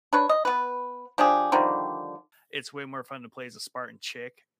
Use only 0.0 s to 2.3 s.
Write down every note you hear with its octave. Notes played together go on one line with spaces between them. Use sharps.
D4 B4 C#5
D#5
B3 B4
F3 D4 G4 G#4
D3 D#3 F3 G3